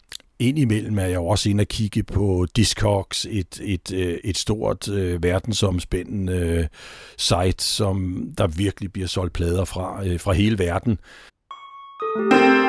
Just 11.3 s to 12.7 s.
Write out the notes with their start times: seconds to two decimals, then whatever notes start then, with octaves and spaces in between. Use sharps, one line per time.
11.51 C#6
12.00 A4 D#6
12.15 A3 G4
12.31 C4 A4 A#4 A6